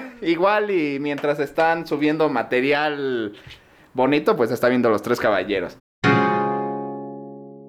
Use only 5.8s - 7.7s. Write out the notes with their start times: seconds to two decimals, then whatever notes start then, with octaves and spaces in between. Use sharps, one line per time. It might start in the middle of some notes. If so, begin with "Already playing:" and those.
6.04 C#3 G#3 F4 F#4 G#4 C5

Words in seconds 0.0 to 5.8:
Igual y mientras están subiendo material bonito, pues está viendo los tres caballeros.